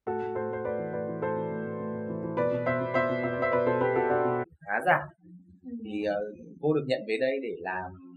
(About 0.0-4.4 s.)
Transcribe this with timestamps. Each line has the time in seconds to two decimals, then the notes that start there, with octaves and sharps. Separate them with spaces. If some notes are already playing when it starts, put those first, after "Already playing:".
0.06 A2 F#4 A4
0.22 A2
0.35 A2 A4 C5
0.50 A2 C5
0.64 A2 B4 D5
0.78 E3
0.93 A2 B4 D5
1.08 E3
1.22 A2 A4 C5
1.36 E3
1.50 A2
1.66 A2
1.79 A2
1.93 A2
2.09 E3
2.23 E3
2.37 B2 B4 D5
2.51 B2
2.66 B2 C5 E5
2.80 B2
2.94 B2 C5 E5
3.09 B2
3.23 B2 E5
3.33 D5
3.38 B2 C5 E5
3.52 B2 B4 D5
3.66 B2 A4 C5
3.81 B2 G4 B4
3.96 B2 F#4 A4
4.10 B2 D4 F#4
4.24 B2